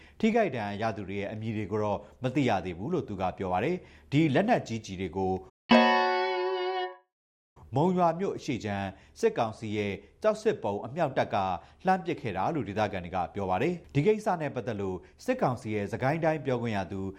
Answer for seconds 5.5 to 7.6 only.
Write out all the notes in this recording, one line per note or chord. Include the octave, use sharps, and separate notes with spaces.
A#3 F#4 C5 C#5 D#5 A5 B5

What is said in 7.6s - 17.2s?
မုံရွာမြို့အရှိချမ်းစစ်ကောင်စီရဲ့ကြောက်စစ်ပုံအမြောက်တပ်ကလှမ်းပစ်ခဲ့တာလို့ဒေသခံတွေကပြောပါတယ်ဒီကိစ္စနဲ့ပတ်သက်လို့စစ်ကောင်စီရဲ့သခိုင်းတိုင်းပြောခွင့်ရသူ